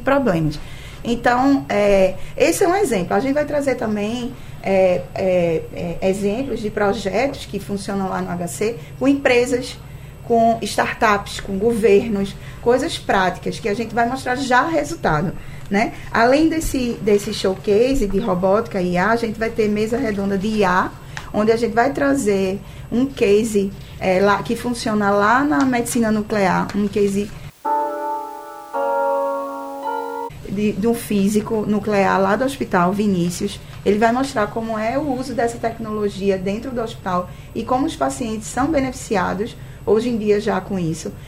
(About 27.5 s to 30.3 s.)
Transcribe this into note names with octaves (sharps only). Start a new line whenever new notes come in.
D4 E4 G#4 A4
A#3 C#4 A#5
A#4 A5 B5